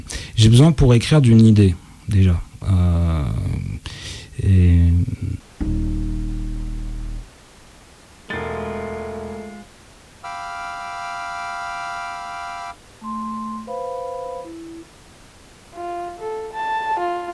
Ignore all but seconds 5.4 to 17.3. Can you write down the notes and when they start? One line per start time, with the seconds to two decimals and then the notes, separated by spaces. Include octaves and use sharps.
5.61 D#1 D#4
8.30 E1 G#3 A3 F4 A6
10.24 F5 G5 B5 D6 E6 F6
13.01 A3 C6
13.67 B4 C5 F5 B5
14.44 E4
15.74 F4
16.19 A4
16.53 A5
16.99 F4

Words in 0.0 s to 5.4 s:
J'ai besoin pour écrire d'une idée, déjà. Euh, Et